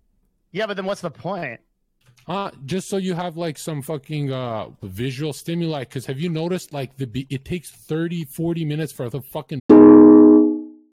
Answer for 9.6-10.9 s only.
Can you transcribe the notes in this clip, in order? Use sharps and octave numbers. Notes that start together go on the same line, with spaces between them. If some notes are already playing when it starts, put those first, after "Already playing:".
B3 D#4 G#4